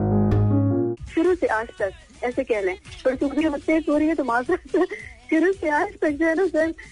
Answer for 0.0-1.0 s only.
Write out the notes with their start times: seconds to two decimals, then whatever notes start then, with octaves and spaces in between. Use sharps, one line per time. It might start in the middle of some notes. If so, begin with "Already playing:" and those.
Already playing: G#1
0.11 G#3
0.31 G#2 G#3
0.50 C#4
0.70 A#2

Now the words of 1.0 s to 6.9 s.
शुरू से आज तक, ऐसे कह लें। पर चूँकि हफ़्ते हो रही है तो माजरत शुरू से आज तक जो है ना, सर,